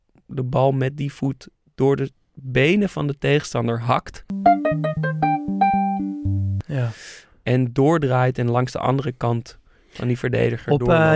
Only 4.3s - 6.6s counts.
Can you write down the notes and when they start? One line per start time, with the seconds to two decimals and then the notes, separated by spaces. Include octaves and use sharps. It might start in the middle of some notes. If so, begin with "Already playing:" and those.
Already playing: G3
4.46 D4 F5
4.65 D#5
4.71 D#3
4.84 D#5
4.97 D#3
5.03 C5
5.22 D4 G5
5.48 G3
5.61 G5
5.73 G3
5.99 D4
6.25 G2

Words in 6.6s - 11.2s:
Ja. En doordraait en langs de andere kant van die verdediger Op eh.